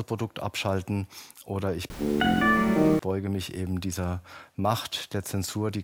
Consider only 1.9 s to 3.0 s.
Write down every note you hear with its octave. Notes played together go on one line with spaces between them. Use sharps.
D2
F1 F#5
A2 D5
F#3 G3
D#3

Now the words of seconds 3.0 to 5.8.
beuge mich eben dieser Macht der Zensur, die